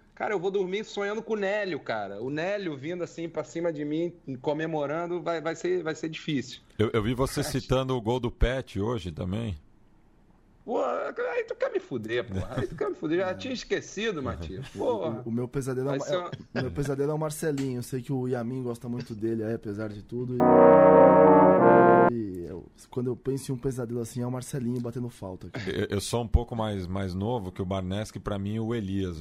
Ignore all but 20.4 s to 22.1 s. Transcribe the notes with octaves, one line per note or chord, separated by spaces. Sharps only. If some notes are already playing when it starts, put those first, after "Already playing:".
Already playing: F#2 D#3 F#3 B3
C4
D4
C2 A#2 F3 D4